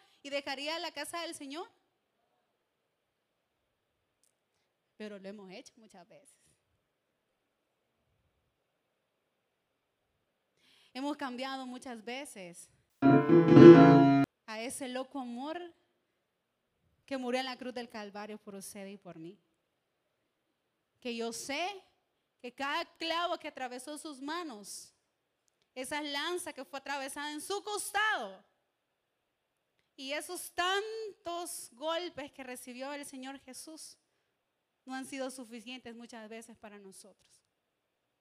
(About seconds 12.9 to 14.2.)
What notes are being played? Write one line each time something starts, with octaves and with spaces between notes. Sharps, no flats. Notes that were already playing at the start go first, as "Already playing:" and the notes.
C#3
D3
E3
E3
D3
E3
C#3